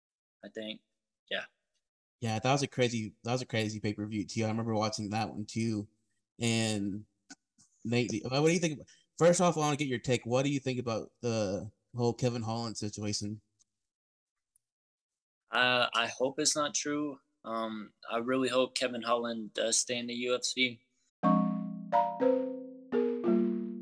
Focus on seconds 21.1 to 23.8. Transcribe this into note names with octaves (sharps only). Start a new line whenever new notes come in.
F3 G#3 C4 D4 D#5 C#6
D5 F5 A#5 B5
C4 B4 C5
B3 G#4 A#4
G3 A#3 F4